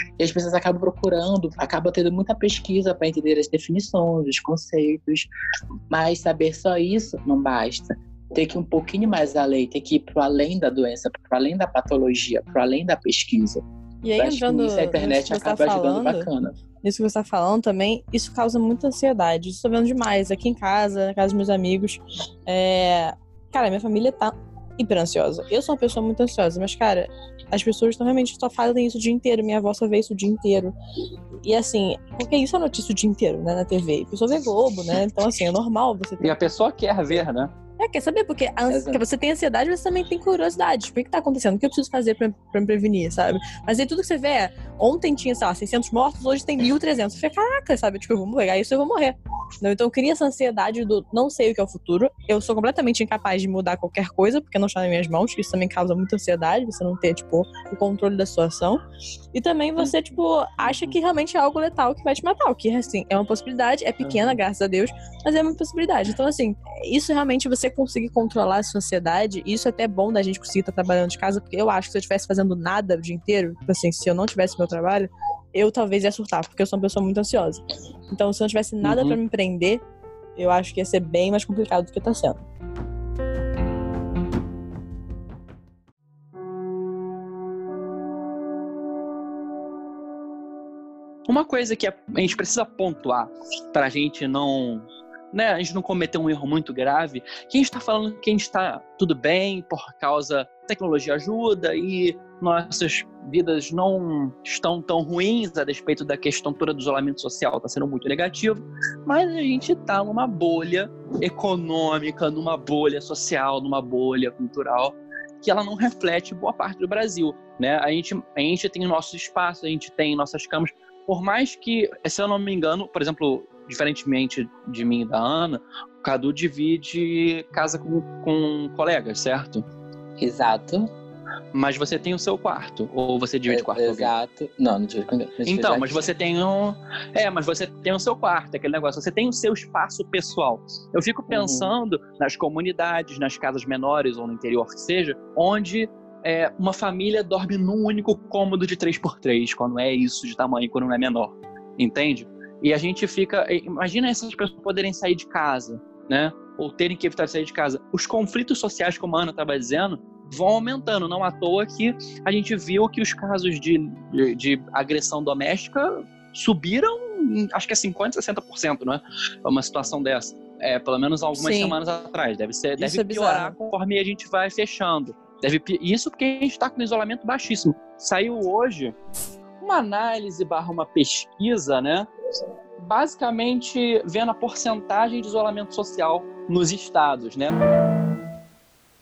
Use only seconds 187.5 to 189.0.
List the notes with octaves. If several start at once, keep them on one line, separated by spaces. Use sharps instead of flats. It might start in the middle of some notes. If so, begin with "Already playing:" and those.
Already playing: E3 A3 E4 A#4
D5
E5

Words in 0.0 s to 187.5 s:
E as pessoas acabam procurando, acabam tendo muita pesquisa para entender as definições, os conceitos. Mas saber só isso não basta. Tem que ir um pouquinho mais além, tem que ir para além da doença, para além da patologia, para além da pesquisa. E aí, entrando isso, a internet tá acaba tá ajudando falando, bacana. Isso que você está falando também, isso causa muita ansiedade. Isso estou vendo demais aqui em casa, na casa dos meus amigos. É, Cara, minha família tá hiper ansiosa. Eu sou uma pessoa muito ansiosa, mas, cara, as pessoas estão realmente só fazem isso o dia inteiro. Minha avó só vê isso o dia inteiro. E assim, porque isso é notícia o dia inteiro, né, na TV. A pessoa vê Globo, né? Então, assim, é normal você ter... E a pessoa quer ver, né? É, quer saber? Porque a, você tem ansiedade, você também tem curiosidade. Tipo, o que tá acontecendo? O que eu preciso fazer pra, pra me prevenir, sabe? Mas aí tudo que você vê é, ontem tinha, sei lá, 600 mortos, hoje tem 1.300. Você fica, caraca, sabe? Tipo, eu vou pegar isso eu vou morrer. Então cria essa ansiedade do não sei o que é o futuro. Eu sou completamente incapaz de mudar qualquer coisa, porque não está nas minhas mãos. Isso também causa muita ansiedade, você não ter, tipo, o controle da situação. E também você, tipo, acha que realmente é algo letal que vai te matar. O que, assim, é uma possibilidade, é pequena, graças a Deus, mas é uma possibilidade. Então, assim, isso realmente você conseguir controlar a sua ansiedade, isso é até bom da gente conseguir estar trabalhando de casa, porque eu acho que se eu estivesse fazendo nada o dia inteiro, tipo assim, se eu não tivesse meu trabalho, eu talvez ia surtar, porque eu sou uma pessoa muito ansiosa. Então, se eu não tivesse nada uhum. para me prender, eu acho que ia ser bem mais complicado do que tá sendo. Uma coisa que a gente precisa pontuar para a gente não né, a gente não cometer um erro muito grave, que a gente está falando que a gente está tudo bem por causa tecnologia ajuda e nossas vidas não estão tão ruins a despeito da questão toda do isolamento social, está sendo muito negativo, mas a gente está numa bolha econômica, numa bolha social, numa bolha cultural que ela não reflete boa parte do Brasil, né? A gente, a gente tem nosso espaço, a gente tem nossas camas, por mais que, se eu não me engano, por exemplo, diferentemente de mim e da Ana, o Cadu divide casa com, com colegas, certo? Exato. Mas você tem o seu quarto. Ou você divide é, quarto alguém? Exato. Não, não divide com ninguém. Então, mas você tem um. É, mas você tem o seu quarto, aquele negócio. Você tem o seu espaço pessoal. Eu fico Uhum. pensando nas comunidades, nas casas menores ou no interior que seja, onde é, uma família dorme num único cômodo de 3x3, quando é isso de tamanho, quando não é menor. Entende? E a gente fica. Imagina essas pessoas poderem sair de casa, né? Ou terem que evitar sair de casa. Os conflitos sociais, como a Ana estava dizendo, vão aumentando. Não à toa que a gente viu que os casos de, de, de agressão doméstica subiram, acho que é 50%, 60%, não é? Uma situação dessa. É, pelo menos algumas Sim. semanas atrás. Deve, ser, deve é piorar bizarro. conforme a gente vai fechando. Deve, isso porque a gente está com isolamento baixíssimo. Saiu hoje uma análise barra uma pesquisa, né? Basicamente vendo a porcentagem de isolamento social nos estados, né?